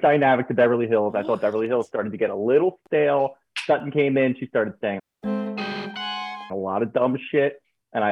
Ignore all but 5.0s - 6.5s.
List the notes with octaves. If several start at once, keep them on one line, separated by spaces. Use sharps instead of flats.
G#3 A3 C4
G3 F#4 G#4 G5
F#5 G#5 C6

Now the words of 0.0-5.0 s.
dynamic to Beverly Hills. I thought Beverly Hills started to get a little stale. Sutton came in, she started saying